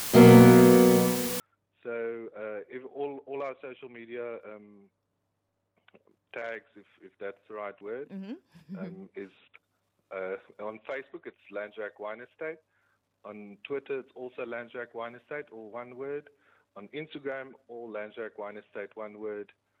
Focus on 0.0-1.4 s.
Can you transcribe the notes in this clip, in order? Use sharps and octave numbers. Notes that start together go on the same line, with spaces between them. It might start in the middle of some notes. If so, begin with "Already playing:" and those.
B2 F#3 A#3 B3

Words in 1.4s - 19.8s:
So uh, if all all our social media um, tags, if if that's the right word, mm-hmm. um, is uh, on Facebook. It's Lanzerac Wine Estate. On Twitter, it's also Lanzerac Wine Estate, all one word. On Instagram, all Lanzerac Wine Estate, one word.